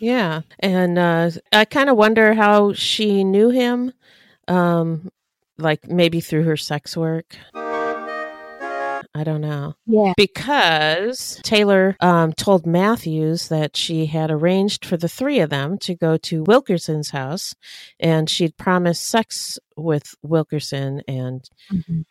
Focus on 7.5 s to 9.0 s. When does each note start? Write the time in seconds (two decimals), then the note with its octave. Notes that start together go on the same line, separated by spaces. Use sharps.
7.55 A#3 D#4 G4 D#6
7.72 C#6
8.07 D#5
8.60 C#4 F4 G#4 C#5
8.70 D#5
8.79 C#5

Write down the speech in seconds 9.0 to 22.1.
I don't know. Yeah. Because Taylor um, told Matthews that she had arranged for the three of them to go to Wilkerson's house and she'd promised sex with Wilkerson and Mm-hmm.